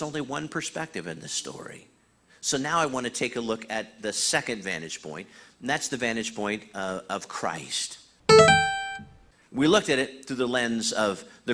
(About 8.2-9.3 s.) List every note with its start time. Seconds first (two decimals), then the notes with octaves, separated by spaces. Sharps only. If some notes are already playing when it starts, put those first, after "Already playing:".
8.29 A4
8.39 E5
8.48 G5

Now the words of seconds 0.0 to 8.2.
only one perspective in this story. So now I want to take a look at the second vantage point, and that's the vantage point uh, of Christ.